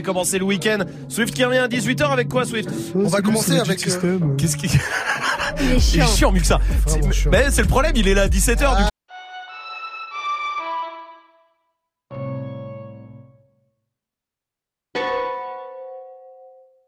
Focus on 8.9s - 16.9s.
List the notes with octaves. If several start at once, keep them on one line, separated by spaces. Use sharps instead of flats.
F#5
E6
D6
E4
C2 A2 C3 C#5
B4 C5 F#5 A5 C#6